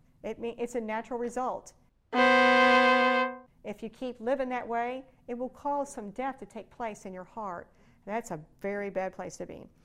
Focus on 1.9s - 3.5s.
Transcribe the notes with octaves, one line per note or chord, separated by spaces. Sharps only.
B3 C5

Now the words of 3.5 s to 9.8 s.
If you keep living that way, it will cause some death to take place in your heart. That's a very bad place to be.